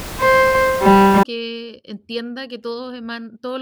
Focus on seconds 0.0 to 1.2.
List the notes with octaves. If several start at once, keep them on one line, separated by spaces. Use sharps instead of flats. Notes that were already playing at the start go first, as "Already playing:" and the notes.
C5
G3